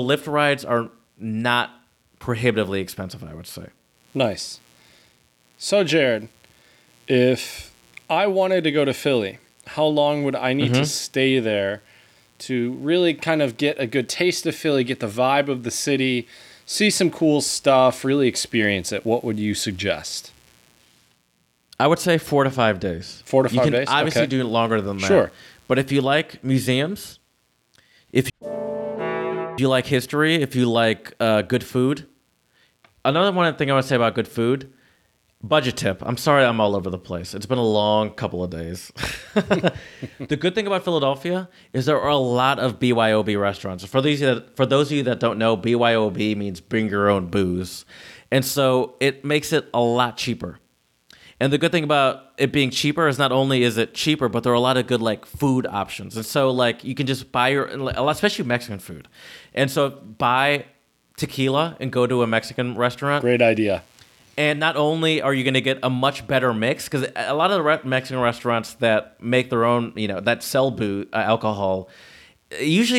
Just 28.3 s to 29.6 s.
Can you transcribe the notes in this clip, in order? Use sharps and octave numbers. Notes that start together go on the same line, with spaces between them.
E2 C3 A3 D5
E3 F#4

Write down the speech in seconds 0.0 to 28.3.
Lyft rides are not prohibitively expensive, I would say. Nice. So, Jared, if I wanted to go to Philly, how long would I need to stay there to really kind of get a good taste of Philly, get the vibe of the city, see some cool stuff, really experience it? What would you suggest? I would say four to five days. Four to you five can days? Obviously, Okay. do it longer than that. Sure. But if you like museums, if